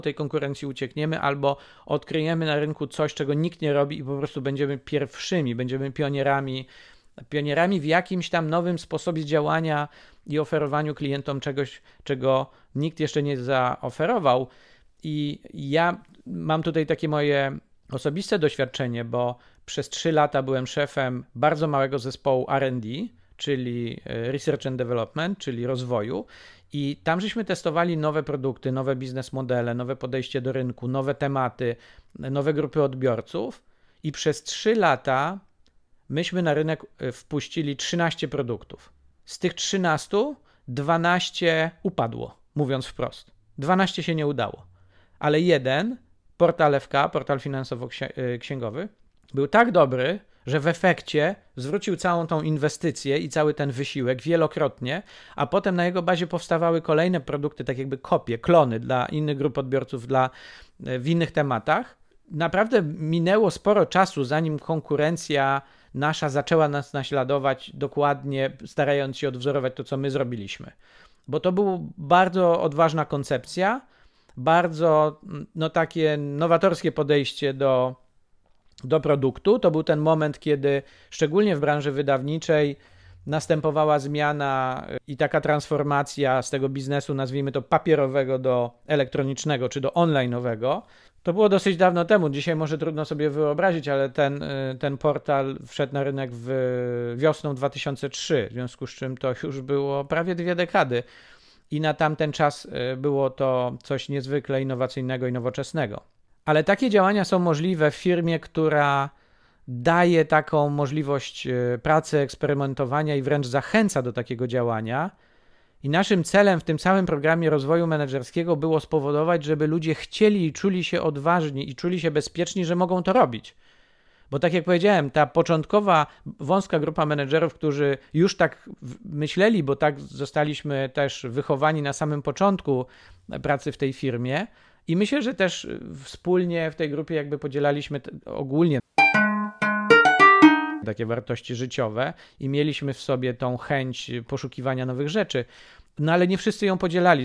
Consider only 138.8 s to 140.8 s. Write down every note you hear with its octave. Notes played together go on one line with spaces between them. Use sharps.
G5
G#3
G#3
A#4
F#5
G4
D#4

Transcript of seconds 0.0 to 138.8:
tej konkurencji uciekniemy, albo odkryjemy na rynku coś, czego nikt nie robi i po prostu będziemy pierwszymi, będziemy pionierami, pionierami w jakimś tam nowym sposobie działania i oferowaniu klientom czegoś, czego nikt jeszcze nie zaoferował. I ja mam tutaj takie moje osobiste doświadczenie, bo przez trzy lata byłem szefem bardzo małego zespołu RD, czyli e, Research and Development, czyli rozwoju. I tam żeśmy testowali nowe produkty, nowe biznes modele, nowe podejście do rynku, nowe tematy, nowe grupy odbiorców. I przez 3 lata myśmy na rynek e, wpuścili 13 produktów. Z tych 13 12 upadło, mówiąc wprost. 12 się nie udało. Ale jeden, portal FK, portal finansowo-księgowy, był tak dobry, że w efekcie zwrócił całą tą inwestycję i cały ten wysiłek wielokrotnie, a potem na jego bazie powstawały kolejne produkty, tak jakby kopie, klony dla innych grup odbiorców, dla, e, w innych tematach. Naprawdę minęło sporo czasu, zanim konkurencja nasza zaczęła nas naśladować dokładnie, starając się odwzorować to, co my zrobiliśmy. Bo to była bardzo odważna koncepcja, bardzo no, takie nowatorskie podejście do do produktu. To był ten moment, kiedy szczególnie w branży wydawniczej następowała zmiana i taka transformacja z tego biznesu, nazwijmy to papierowego do elektronicznego czy do online'owego. To było dosyć dawno temu, dzisiaj może trudno sobie wyobrazić, ale ten, y, ten portal wszedł na rynek w wiosną 2003, w związku z czym to już było prawie dwie dekady i na tamten czas y, było to coś niezwykle innowacyjnego i nowoczesnego. Ale takie działania są możliwe w firmie, która daje taką możliwość e, pracy, eksperymentowania i wręcz zachęca do takiego działania. I naszym celem w tym całym programie rozwoju menedżerskiego było spowodować, żeby ludzie chcieli i czuli się odważni i czuli się bezpieczni, że mogą to robić. Bo tak jak powiedziałem, ta początkowa wąska grupa menedżerów, którzy już tak myśleli, bo tak zostaliśmy też wychowani na samym początku pracy w tej firmie, i myślę, że też y, wspólnie w tej grupie jakby podzielaliśmy ogólnie